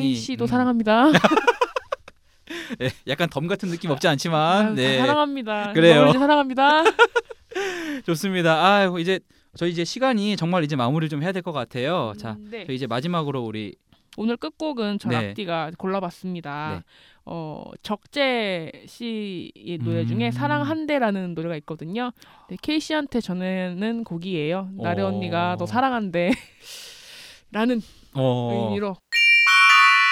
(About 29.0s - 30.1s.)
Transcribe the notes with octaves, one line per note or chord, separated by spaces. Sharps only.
A#6 D7 F7
C#6 E6 F#6 C#7 D7 G7
C#6 D#6 A6 B6 F7